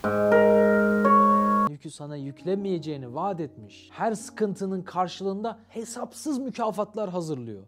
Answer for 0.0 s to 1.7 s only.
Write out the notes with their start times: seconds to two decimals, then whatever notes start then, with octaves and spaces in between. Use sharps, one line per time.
0.04 G#2
0.32 A#4
1.05 C#5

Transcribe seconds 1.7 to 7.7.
yükü sana yüklemeyeceğini vaat etmiş. Her sıkıntının karşılığında hesapsız mükafatlar hazırlıyor.